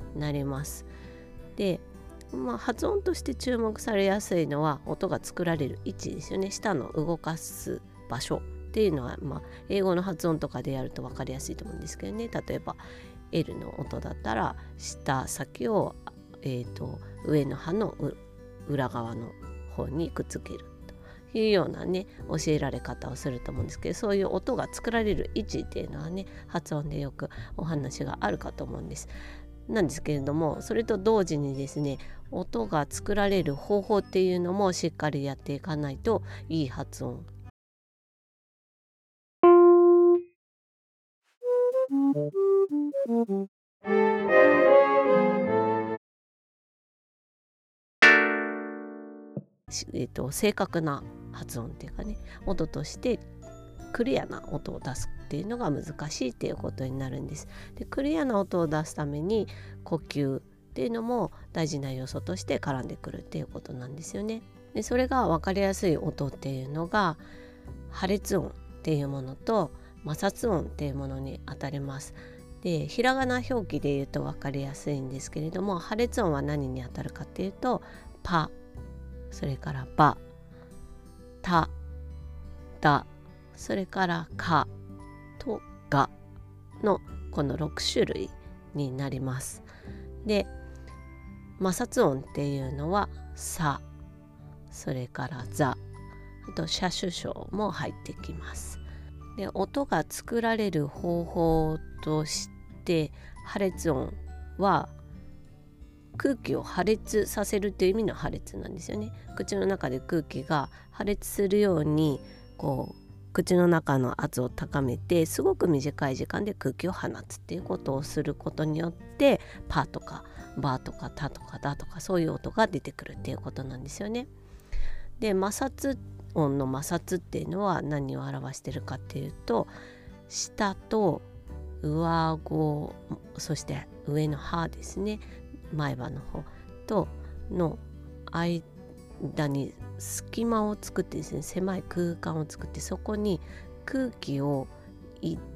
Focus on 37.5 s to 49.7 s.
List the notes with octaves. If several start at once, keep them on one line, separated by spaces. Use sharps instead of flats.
F4
B4
C5
C#4
D3
G4
D4
C#5
A#3
G3
G#3 G4 A4
D4 F4 G4 C5 D#5
C#4 G#4 C#5
F3 G3 B3 G#4 C5
A2 A4
A3 D4 F#4 A#4 E5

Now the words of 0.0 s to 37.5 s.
なります。でまあ、発音として注目されやすいのは音が作られる位置ですよね舌の動かす場所っていうのは、まあ、英語の発音とかでやると分かりやすいと思うんですけどね例えば L の音だったら舌先を、えーと、上の歯の裏側の方にくっつけるというようなね教えられ方をすると思うんですけどそういう音が作られる位置っていうのはね発音でよくお話があるかと思うんです。なんですけれどもそれと同時にですね音が作られる方法っていうのもしっかりやっていかないといい発音、